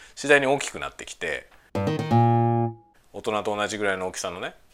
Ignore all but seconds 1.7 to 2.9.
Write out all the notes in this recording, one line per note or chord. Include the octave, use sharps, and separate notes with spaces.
G2
D#3
D#3
A#2